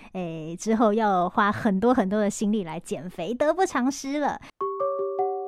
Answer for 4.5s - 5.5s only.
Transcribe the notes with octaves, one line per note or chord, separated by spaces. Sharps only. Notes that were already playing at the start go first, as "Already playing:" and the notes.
G4 C#6
C#5 D6
G4
G4 F#5